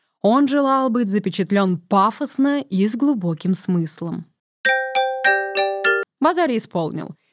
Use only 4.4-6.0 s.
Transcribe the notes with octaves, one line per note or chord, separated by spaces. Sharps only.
C5 G5 G6 A#6
C5 G5
G4 D5 G5 G6 A#6
G4 D5 G5
G4 A#4 F6 A6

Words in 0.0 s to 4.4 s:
Он желал быть запечатлен пафосно и с глубоким смыслом.